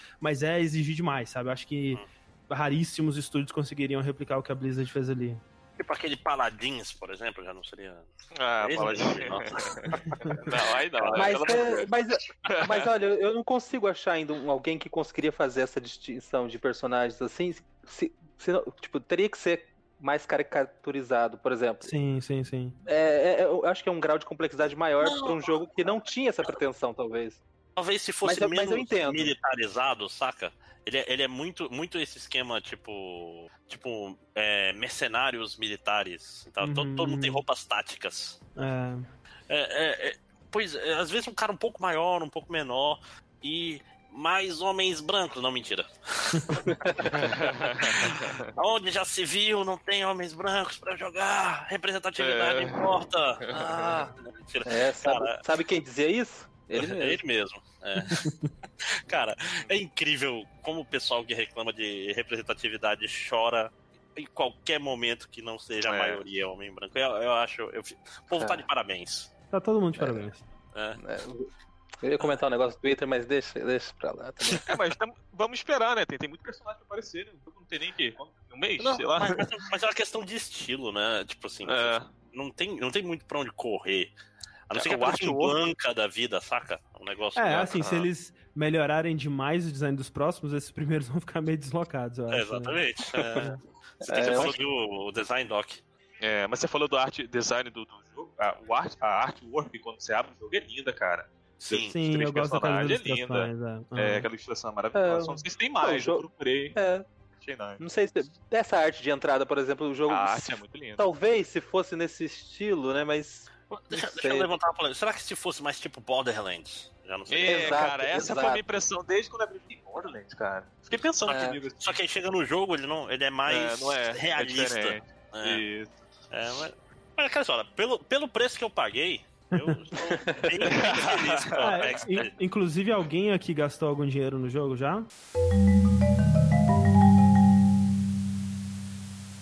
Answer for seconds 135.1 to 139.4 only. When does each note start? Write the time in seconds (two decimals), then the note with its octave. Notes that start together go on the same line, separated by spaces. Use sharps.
135.35 F2 B4
135.51 G3
135.67 G#3
135.85 B2
136.01 G#3 D5
136.19 D#3
136.35 C3 D#5
136.52 G#3 F5
136.68 G2 F5
136.85 G3
136.95 G#5
137.01 G3 G5
137.18 C3 G#5
137.35 G3 G5